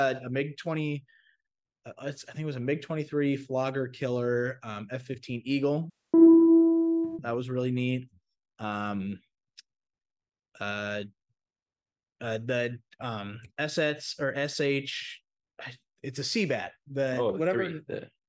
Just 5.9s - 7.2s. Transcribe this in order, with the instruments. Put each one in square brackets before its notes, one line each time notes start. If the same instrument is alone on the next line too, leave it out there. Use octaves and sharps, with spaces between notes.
[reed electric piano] E4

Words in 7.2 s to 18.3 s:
That was really neat. Um, uh, uh, the um SS or SH, it's a Seabat. The oh, whatever three,